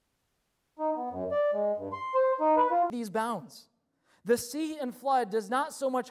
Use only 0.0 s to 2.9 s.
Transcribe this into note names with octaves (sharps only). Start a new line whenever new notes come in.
D#4
B3
F#2
D5
G#3
G2
C6
C5
D#4
B4
F4